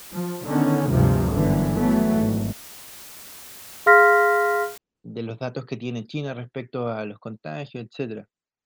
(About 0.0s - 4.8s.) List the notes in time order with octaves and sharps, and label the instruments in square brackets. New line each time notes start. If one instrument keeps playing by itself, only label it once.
[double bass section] F3
D3 D#3 B3 C#4
D2 G2 C3 F3 G#3
G1 F#2 D3 E3
E3 F#3 A3 B3
G#1
[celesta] G#4 F5 C6 F6 A#6 B6